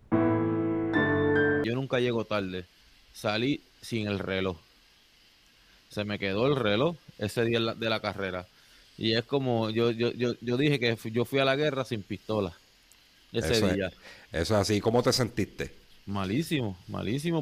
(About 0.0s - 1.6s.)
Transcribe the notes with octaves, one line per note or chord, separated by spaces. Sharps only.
A2 E3 B3 E4
G2 D3 A3 A6
G6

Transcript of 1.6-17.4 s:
yo nunca llego tarde, salí sin el reloj. Se me quedó el reloj ese día de la carrera. Y es como, yo, yo, yo, yo dije que yo fui a la guerra sin pistola ese día. eso es así. ¿Cómo te sentiste? Malísimo, malísimo,